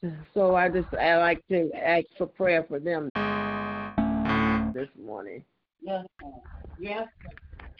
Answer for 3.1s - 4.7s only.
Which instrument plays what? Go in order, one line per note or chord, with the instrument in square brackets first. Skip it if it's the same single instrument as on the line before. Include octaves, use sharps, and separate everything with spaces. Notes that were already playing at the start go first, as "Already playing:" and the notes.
[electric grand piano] G1 G#3
[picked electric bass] D1 A3 C#4
[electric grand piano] D2 A2